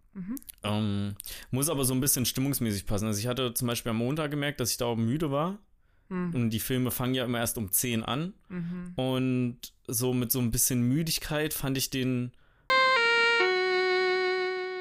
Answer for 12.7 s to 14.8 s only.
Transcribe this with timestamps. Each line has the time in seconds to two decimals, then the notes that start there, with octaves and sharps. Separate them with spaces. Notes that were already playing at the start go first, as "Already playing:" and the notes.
Already playing: C5
12.96 A#4
13.40 F#4